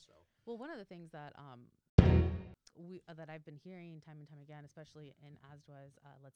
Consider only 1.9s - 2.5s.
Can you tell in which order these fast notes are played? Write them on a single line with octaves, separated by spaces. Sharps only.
E2 B2 F#3